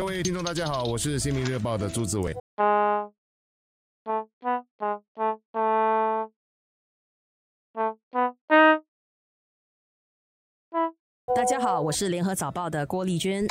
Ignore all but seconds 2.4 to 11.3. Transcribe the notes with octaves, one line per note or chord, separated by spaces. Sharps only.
G#3
A3
B3
G#3
A3
A3
A3
B3
D#4
E4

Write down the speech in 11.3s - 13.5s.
大家好，我是联合早报的郭丽娟。